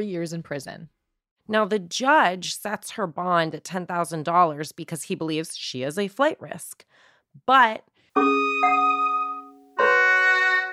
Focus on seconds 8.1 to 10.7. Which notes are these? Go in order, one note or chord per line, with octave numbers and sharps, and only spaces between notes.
C#4 G#4 D6 D#6
F#5
F#4 B4 C#5 C6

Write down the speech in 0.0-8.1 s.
years in prison. Now, the judge sets her bond at $10,000 because he believes she is a flight risk. But